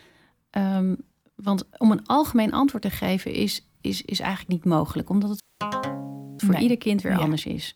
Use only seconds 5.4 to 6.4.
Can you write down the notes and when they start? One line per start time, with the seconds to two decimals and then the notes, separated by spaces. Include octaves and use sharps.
5.61 G#3
5.72 C4
5.83 C#3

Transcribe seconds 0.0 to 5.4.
Um, want om een algemeen antwoord te geven is, is, is eigenlijk niet mogelijk, omdat het